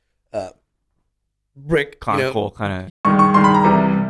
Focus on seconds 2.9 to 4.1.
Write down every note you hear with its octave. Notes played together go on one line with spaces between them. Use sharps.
G2 D#3 G#3 C#6
C#6
G2 D#3 G#3 C6
B5
A#5
C2 C3 E3 G3
C3